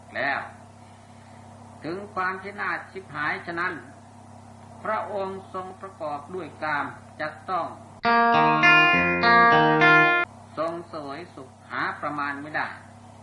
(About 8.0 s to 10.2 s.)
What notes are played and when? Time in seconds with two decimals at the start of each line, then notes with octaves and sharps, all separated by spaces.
8.05 A#3
8.34 D#3
8.63 F4
8.93 F2
9.23 A#3
9.52 D#3
9.81 F4